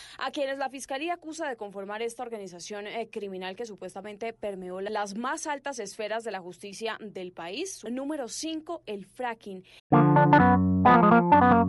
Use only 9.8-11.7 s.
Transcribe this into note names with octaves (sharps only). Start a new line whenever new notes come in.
D3 F3 A#3
D4
D4
F#2 B3
F3 G#3 B3
A#3
G#3
A#3
F#2 D4
B3
A#3